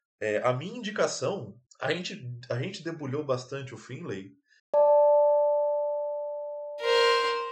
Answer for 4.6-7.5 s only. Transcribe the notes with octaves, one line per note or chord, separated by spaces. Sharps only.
D5 A5
A#4 C5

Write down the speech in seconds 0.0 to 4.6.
É, a minha indicação, a gente, a gente debulhou bastante o Finlay,